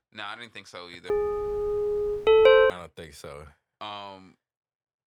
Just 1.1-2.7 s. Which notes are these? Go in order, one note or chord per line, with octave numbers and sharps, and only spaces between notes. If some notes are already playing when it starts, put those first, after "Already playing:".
Already playing: G#4
A4
C5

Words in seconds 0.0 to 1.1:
No, I didn't think so either.